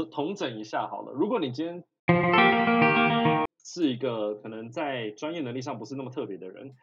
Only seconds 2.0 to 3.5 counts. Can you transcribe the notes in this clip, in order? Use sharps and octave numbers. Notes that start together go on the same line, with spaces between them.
F3
F3
A4
A#3 G4
A#3
A#3
D#3 G4
A#3
A#3
D#3